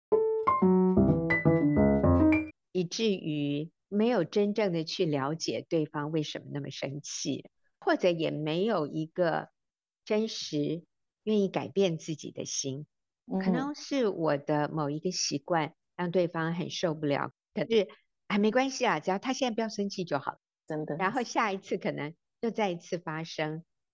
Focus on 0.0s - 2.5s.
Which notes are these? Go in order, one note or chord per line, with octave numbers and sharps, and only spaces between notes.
A4
C6
F#3
C2
E3
B6
E3
D3
C#2
F2
D#4
D7